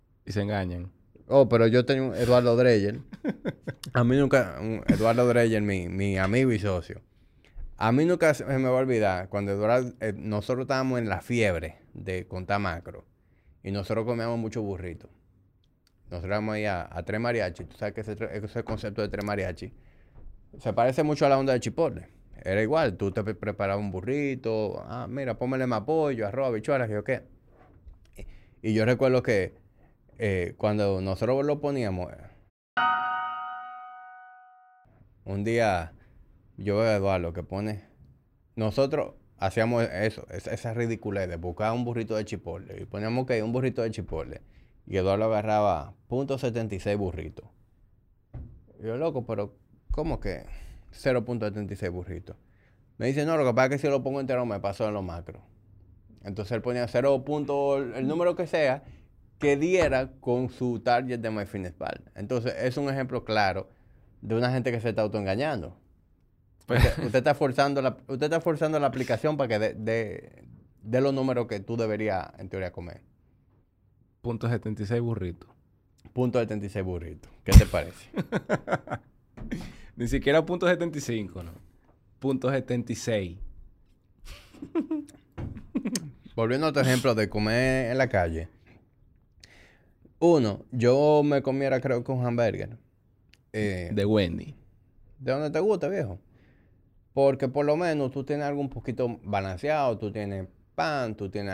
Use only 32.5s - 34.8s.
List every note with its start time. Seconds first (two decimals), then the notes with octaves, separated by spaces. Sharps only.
32.77 F#5 A#5 D#6 F6 F#6